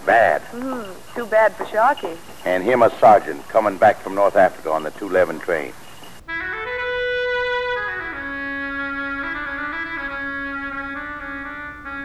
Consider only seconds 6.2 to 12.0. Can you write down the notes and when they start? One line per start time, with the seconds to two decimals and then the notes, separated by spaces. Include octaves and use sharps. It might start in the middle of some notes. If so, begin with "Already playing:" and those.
6.28 E4
6.42 F#4
6.53 A4
6.66 B4
6.78 B4
7.76 G#4
7.88 F#4
8.01 E4
8.13 C#4
9.23 E4
9.34 D4
9.46 C#4
9.58 D4
9.73 E4
9.85 E4
9.97 C#4
10.10 C#4
10.71 C#4
10.95 D4
11.20 C#4
11.44 D4
11.85 C#4